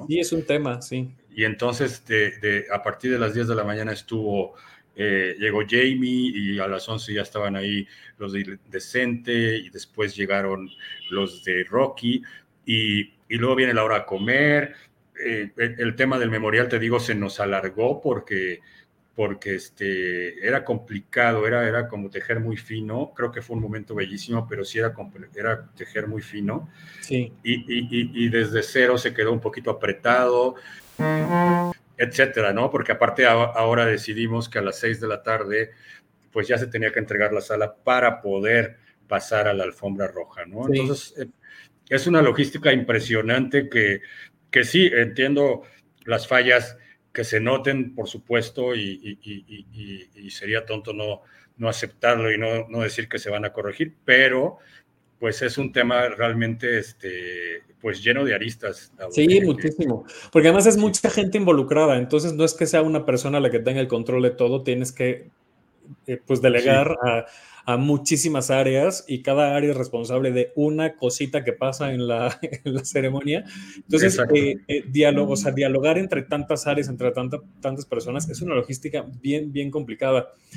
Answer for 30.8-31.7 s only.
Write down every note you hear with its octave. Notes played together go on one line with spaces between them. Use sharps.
D#3
F3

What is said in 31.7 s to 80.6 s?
etcétera, ¿no? Porque aparte ahora decidimos que a las seis de la tarde, pues ya se tenía que entregar la sala para poder pasar a la alfombra roja, ¿no? Entonces, eh, es una logística impresionante que, que sí, entiendo las fallas que se noten, por supuesto, y, sería tonto no, no aceptarlo y no, no, decir que se van a corregir, pero pues es un tema realmente este, pues lleno de aristas. Sí, muchísimo, porque además es mucha gente involucrada, entonces no es que sea una persona la que tenga el control de todo, tienes que eh, pues delegar a a muchísimas áreas y cada área es responsable de una cosita que pasa en la, ceremonia. Entonces, eh, eh, diálogo, o sea, dialogar entre tantas áreas, entre tantas personas, es una logística bien, bien complicada.